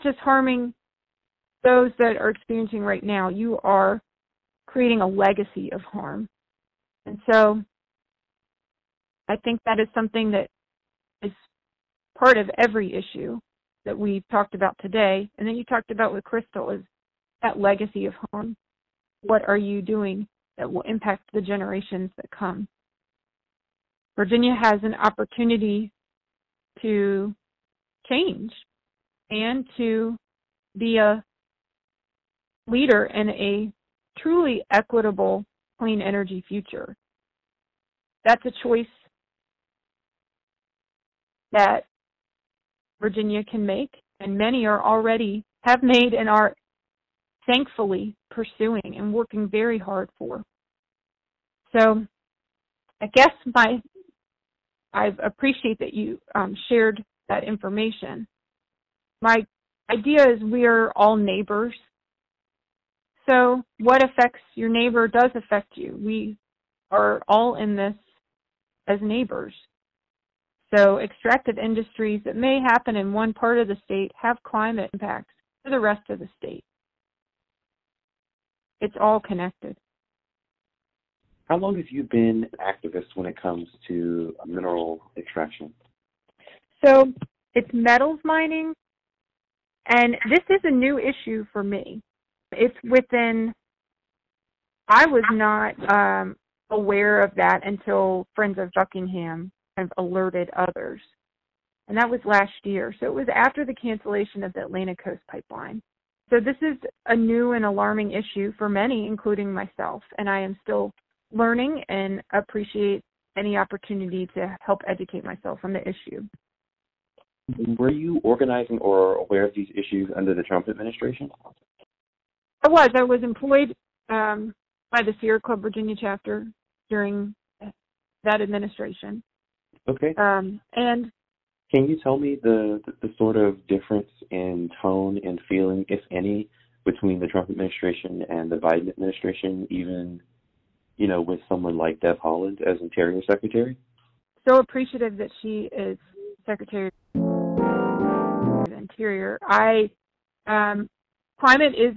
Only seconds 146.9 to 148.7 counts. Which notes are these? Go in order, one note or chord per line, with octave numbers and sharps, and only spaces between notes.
F3 A3 C#4
G3 B3 E4 G4 A#4
A3 D4 G4
B2 G#3 C4 E4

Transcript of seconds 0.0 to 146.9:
just harming those that are experiencing right now, you are creating a legacy of harm. And so I think that is something that is part of every issue that we've talked about today. And then you talked about with Crystal is that legacy of harm. What are you doing that will impact the generations that come? Virginia has an opportunity to change and to be a leader in a truly equitable clean energy future. That's a choice that Virginia can make, and many are already have made and are thankfully pursuing and working very hard for. So, I guess my I appreciate that you um, shared that information. My idea is we are all neighbors so what affects your neighbor does affect you. We are all in this as neighbors. So extractive industries that may happen in one part of the state have climate impacts to the rest of the state. It's all connected. How long have you been an activist when it comes to mineral extraction? So it's metals mining, and this is a new issue for me. It's within, I was not um, aware of that until Friends of Buckingham have alerted others. And that was last year. So it was after the cancellation of the Atlantic Coast Pipeline. So this is a new and alarming issue for many, including myself. And I am still learning and appreciate any opportunity to help educate myself on the issue. Were you organizing or aware of these issues under the Trump administration? I was. I was employed um, by the Sierra Club Virginia chapter during that administration. Okay. Um, and can you tell me the, the, sort of difference in tone and feeling, if any, between the Trump administration and the Biden administration, even you know, with someone like Deb Haaland as Interior Secretary? So appreciative that she is Secretary